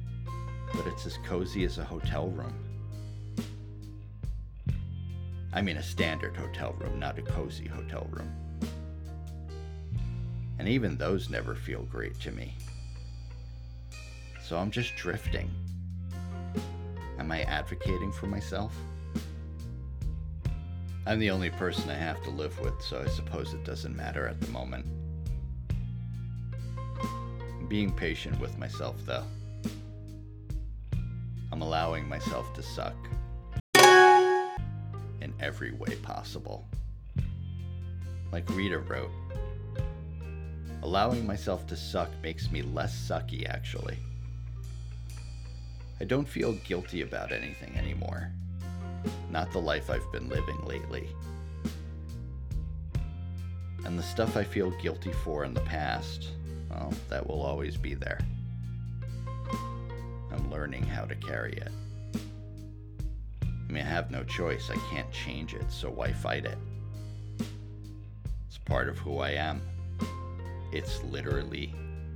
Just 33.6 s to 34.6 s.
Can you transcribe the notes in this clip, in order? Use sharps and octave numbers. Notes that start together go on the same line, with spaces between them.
F#4 F#5 G#5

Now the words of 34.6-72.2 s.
in every way possible. Like Rita wrote, allowing myself to suck makes me less sucky, actually. I don't feel guilty about anything anymore. Not the life I've been living lately. And the stuff I feel guilty for in the past, well, that will always be there. I'm learning how to carry it. I mean, I have no choice. I can't change it, so why fight it? It's part of who I am. It's literally